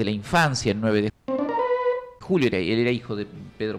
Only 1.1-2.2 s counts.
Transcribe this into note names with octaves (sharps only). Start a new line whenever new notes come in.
C4
D4
A#4
B4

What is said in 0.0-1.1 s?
la infancia, el 9 de